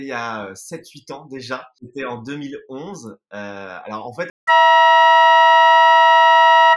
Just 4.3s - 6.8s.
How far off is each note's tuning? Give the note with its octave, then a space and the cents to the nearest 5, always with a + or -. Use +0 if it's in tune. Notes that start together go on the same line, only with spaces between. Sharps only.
E5 +0 A#5 +40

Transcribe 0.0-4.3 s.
il y a 7-8 ans déjà. C'était en 2011. Euh, alors en fait